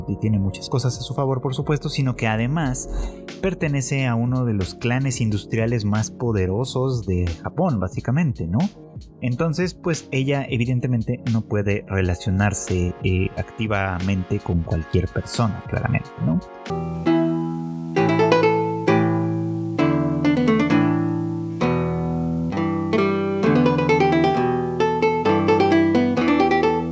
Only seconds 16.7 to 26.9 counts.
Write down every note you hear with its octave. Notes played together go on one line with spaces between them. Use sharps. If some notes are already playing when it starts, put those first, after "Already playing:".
Already playing: E2 B2 G4
E2 E3 E4
A2 E3 G4
E4
A4
B4
A4
A2 E3 G4
E2 D3 E4
D4
B3
A3
D4
A2 E3 D4
E2 B2 B3
G2 E3
A3
G3
E2 D3 A3
B3
B4
B4
A4
G4
E4
G4
E2 B2
A4
A4
G2 E3 A4
A4
G4
E4
B3
E2 E3 B3
D4
G4
G4
A4